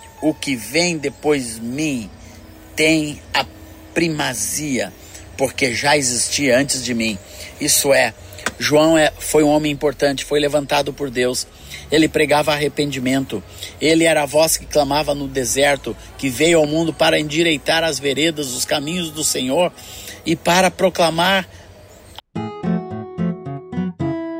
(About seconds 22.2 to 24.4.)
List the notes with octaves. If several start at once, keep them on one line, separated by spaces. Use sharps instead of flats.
A2 G#4
F3 A3 F#4
A2
F3 A3
C#3
F#3 B3
C#3 E4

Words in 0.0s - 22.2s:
o que vem depois de mim tem a primazia, porque já existia antes de mim. Isso é, João é, foi um homem importante, foi levantado por Deus. Ele pregava arrependimento. Ele era a voz que clamava no deserto, que veio ao mundo para endireitar as veredas, os caminhos do Senhor e para proclamar